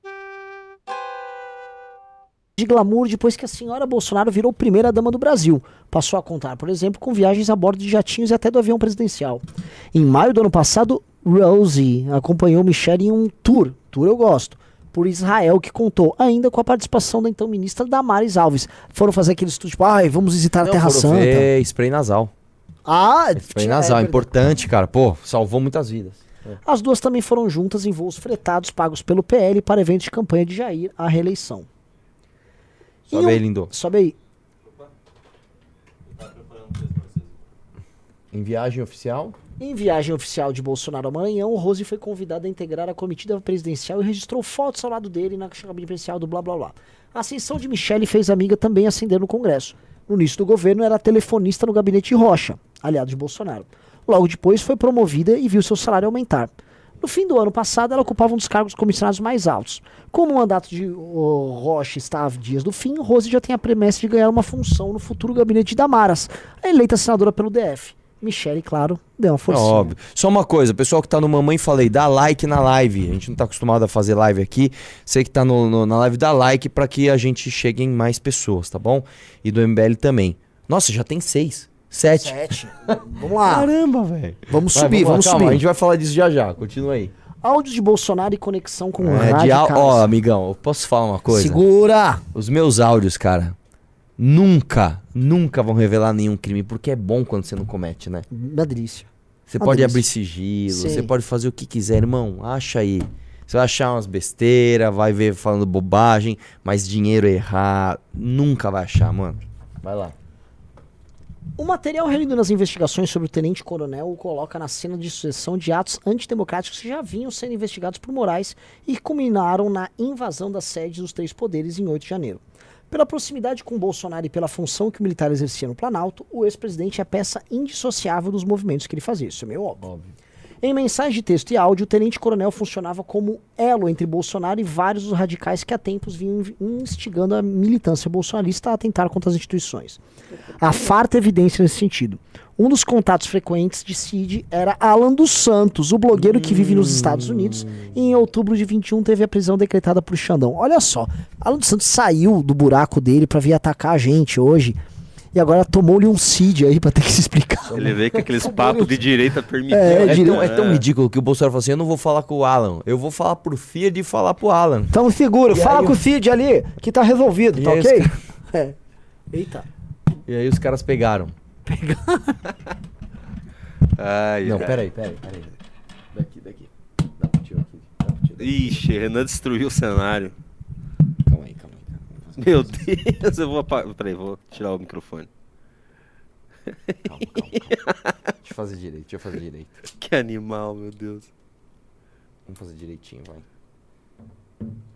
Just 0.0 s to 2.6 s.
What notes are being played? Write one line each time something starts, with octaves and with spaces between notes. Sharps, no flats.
G4
G4 B4 C5 G#5